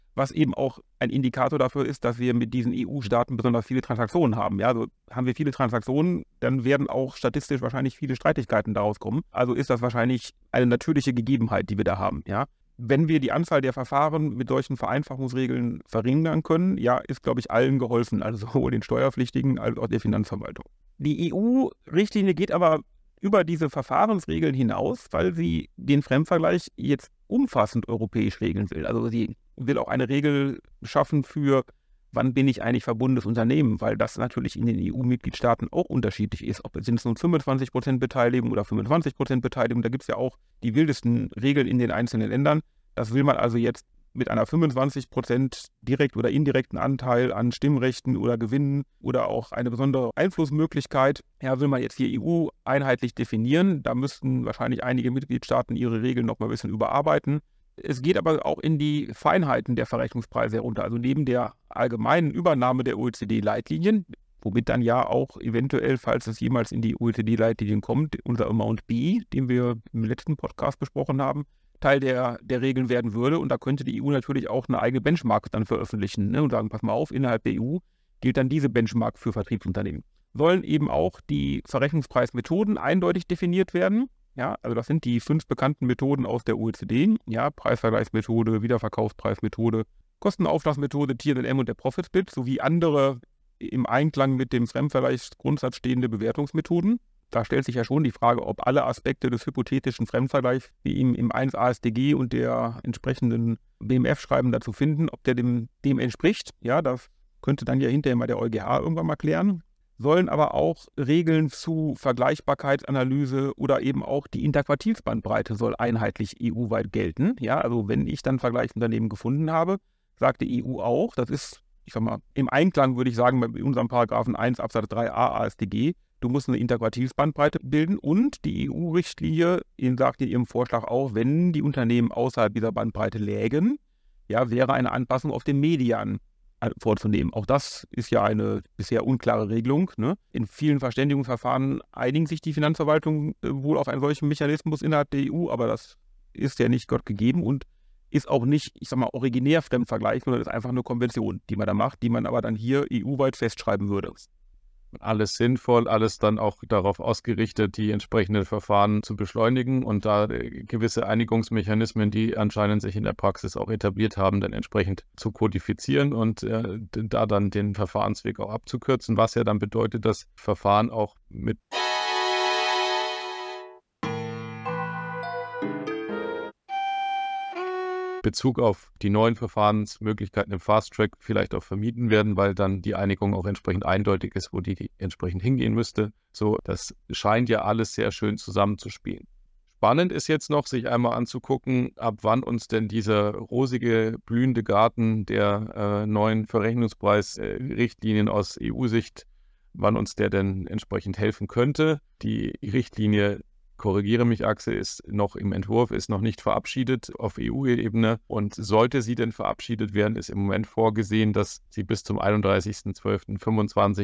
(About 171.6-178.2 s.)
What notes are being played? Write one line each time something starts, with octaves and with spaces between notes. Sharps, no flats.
F#4 A4 D#5 G#5 A5 B5
A2 D#3 A#4
E3 B4 G5 C6 E7
F5
C3 D#3 G#3 D4
E4 A4 D#6 G6
F2 G#3 A#4
G5
F#4